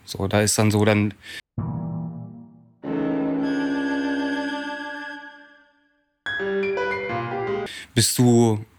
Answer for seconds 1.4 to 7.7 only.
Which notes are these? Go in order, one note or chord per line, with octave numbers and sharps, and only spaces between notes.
A#2 E3 G3
C#2 D#3 E3 A3
D4 G6 G#6
G#6
G3
D7
B4
C7
A#2
G4
G#3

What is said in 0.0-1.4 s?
So, da ist dann so, dann